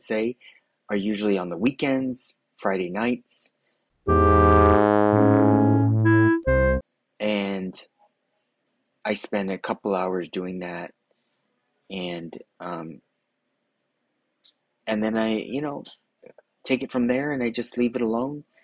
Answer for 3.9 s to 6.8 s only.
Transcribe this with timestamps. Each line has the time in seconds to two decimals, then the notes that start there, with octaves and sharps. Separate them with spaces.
4.08 E2 G#2 G4
5.13 A2 C#4
6.04 E4
6.47 C2 C5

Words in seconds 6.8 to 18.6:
and I spend a couple hours doing that, and um, and then I, you know, take it from there, and I just leave it alone.